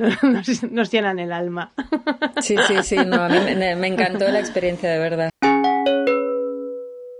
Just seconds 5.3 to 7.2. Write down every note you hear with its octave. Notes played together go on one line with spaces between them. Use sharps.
C#4 G#4 G#5
F#5
C#5
B4